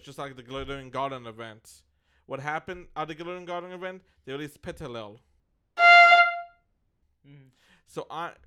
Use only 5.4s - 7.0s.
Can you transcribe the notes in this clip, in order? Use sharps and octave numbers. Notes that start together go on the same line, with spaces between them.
F5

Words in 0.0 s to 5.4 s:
just like the Glittering Garden event. What happened at the Glittering Garden event? They released Petilil.